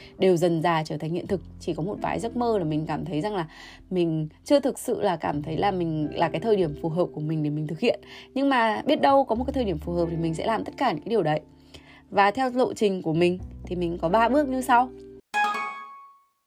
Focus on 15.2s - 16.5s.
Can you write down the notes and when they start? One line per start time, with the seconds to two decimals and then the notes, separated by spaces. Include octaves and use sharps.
15.34 G#5
15.44 D#6
15.54 C#6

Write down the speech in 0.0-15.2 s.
đều dần dà trở thành hiện thực. Chỉ có một vài giấc mơ là mình cảm thấy rằng là mình chưa thực sự là cảm thấy là mình là cái thời điểm phù hợp của mình để mình thực hiện. Nhưng mà biết đâu có một cái thời điểm phù hợp thì mình sẽ làm tất cả những cái điều đấy. Và theo lộ trình của mình thì mình có ba bước như sau.